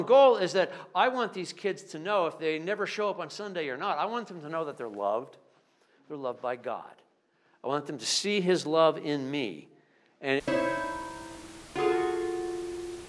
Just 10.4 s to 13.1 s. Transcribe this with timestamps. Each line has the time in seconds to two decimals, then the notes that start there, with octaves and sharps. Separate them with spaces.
10.47 D#4 E4 C5 C#5
11.75 F4 F#4 G#4 A4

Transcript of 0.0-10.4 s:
goal is that I want these kids to know if they never show up on Sunday or not, I want them to know that they're loved. They're loved by God. I want them to see His love in me and,